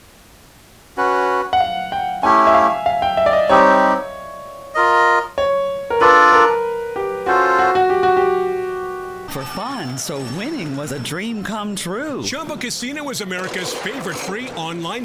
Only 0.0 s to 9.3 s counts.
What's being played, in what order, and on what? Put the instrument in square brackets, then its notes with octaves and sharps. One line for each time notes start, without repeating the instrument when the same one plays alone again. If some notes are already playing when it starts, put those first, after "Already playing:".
[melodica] C#4 F#4 B4
[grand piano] F#5
F5
G5
[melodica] A3 C#4 E4 G4 [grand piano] G#5
[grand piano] E5
F5
F5
G5
E5
D5
D#5
[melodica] G3 C4 D#4 G4 [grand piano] C#5
[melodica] F4 A#4 D#5
[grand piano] C#5
A#4
[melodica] D4 F4 A4 D5 [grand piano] B4
[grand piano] A#4
G4
[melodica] C#4 F4 A4 C5 [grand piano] F#4
[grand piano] F#4
F#4
G4
F#4
G4